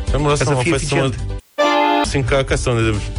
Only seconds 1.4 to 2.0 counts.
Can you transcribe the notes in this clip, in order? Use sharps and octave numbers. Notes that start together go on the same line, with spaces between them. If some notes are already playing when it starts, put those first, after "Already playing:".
D4 F4 G#4 D5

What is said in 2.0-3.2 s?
simt ca acasă unde